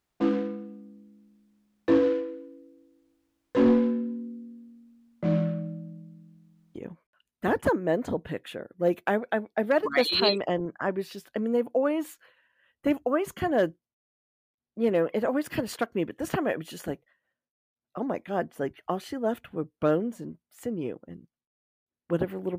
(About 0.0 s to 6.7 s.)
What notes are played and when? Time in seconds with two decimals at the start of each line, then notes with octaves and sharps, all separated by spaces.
0.20 G#3 C#4 E4 B4
1.88 C#4 E4 B4
3.55 A#3 C#4 F#4 B4
5.23 E3 G#3 D#4